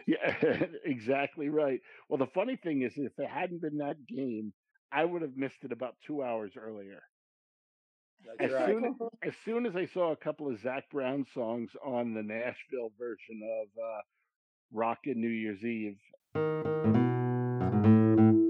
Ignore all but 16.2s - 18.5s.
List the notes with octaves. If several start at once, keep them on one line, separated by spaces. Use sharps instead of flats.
D#3
D#3
A2
B2
F#2
G#2
A2
A2